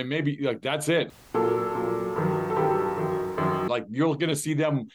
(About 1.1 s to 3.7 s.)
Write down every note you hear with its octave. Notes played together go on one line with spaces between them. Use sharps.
A#2 F#3 A4
A#2 F#3
G2 D#3 F#3
A4
G2 D#3 F#3 G4
F#2 D#3 F#3
F#2 D#3 F#3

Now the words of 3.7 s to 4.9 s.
Like you're going to see them.